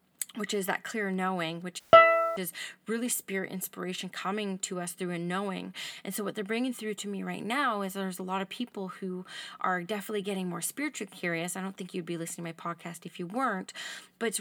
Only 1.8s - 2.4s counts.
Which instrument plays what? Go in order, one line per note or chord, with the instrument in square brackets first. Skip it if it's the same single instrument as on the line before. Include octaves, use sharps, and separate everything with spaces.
[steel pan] E5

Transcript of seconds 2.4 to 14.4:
is really spirit inspiration coming to us through a knowing. And so, what they're bringing through to me right now is there's a lot of people who are definitely getting more spiritually curious. I don't think you'd be listening to my podcast if you weren't, but it's